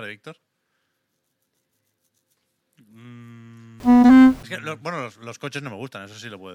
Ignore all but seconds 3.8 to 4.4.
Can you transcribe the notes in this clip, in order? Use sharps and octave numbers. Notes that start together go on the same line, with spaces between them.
B3
B3
C4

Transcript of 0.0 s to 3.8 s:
¿eh, Víctor? Mm,